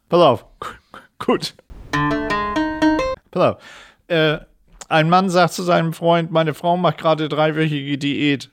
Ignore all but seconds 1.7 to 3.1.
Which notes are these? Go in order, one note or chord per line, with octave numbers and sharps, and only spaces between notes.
D3
A3
G#3
D#4
D#4
C5